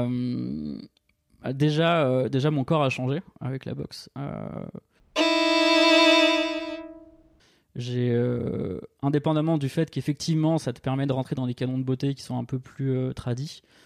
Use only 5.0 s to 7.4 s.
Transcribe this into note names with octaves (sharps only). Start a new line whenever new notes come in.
D#4 E4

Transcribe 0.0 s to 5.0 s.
Déjà, euh, déjà, mon corps a changé avec la boxe. Euh,